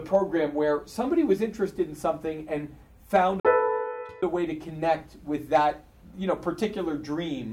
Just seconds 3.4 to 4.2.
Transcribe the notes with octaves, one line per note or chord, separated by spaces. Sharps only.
A4 B4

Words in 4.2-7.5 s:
a way to connect with that you know particular dream